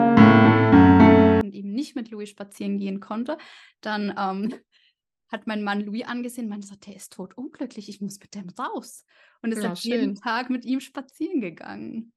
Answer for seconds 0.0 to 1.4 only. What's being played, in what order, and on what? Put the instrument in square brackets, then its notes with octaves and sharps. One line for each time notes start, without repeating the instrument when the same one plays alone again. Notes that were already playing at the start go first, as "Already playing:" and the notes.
Already playing: [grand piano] C#3 A#3
A2
A3
F#2
A3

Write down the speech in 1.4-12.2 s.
und eben nicht mit Louis spazieren gehen konnte, dann ähm, hat mein Mann Louis angesehen und meinte, der ist tot unglücklich, ich muss mit dem raus. Und ist ja, dann jeden Tag mit ihm spazieren gegangen.